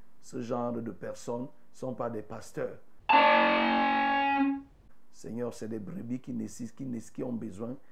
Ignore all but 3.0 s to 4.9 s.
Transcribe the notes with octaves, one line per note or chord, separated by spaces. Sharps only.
C#4 A5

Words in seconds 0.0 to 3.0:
Ce genre de personnes ne sont pas des pasteurs.